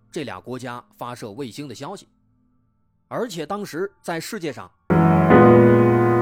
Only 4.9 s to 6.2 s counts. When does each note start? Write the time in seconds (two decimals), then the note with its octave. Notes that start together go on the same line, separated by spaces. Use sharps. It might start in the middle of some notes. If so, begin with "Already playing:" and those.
Already playing: F#2 E3 G#3 C#4
5.30 A#2 G#3 B3